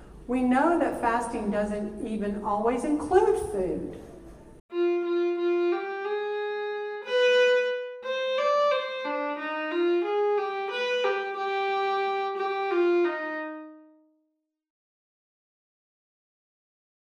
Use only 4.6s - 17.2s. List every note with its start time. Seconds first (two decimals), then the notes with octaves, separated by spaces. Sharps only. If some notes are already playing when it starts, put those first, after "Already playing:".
4.72 F4
5.05 F4
5.39 F4
5.72 G4
6.05 G#4
7.05 B4
8.05 C5
8.38 D5
8.71 C5
9.05 D4
9.38 D#4
9.71 F4
10.05 G#4
10.38 G4
10.71 B4
11.04 G4
11.37 G4
12.37 G4
12.71 F4
13.04 D#4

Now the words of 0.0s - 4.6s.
We know that fasting doesn't even always include food.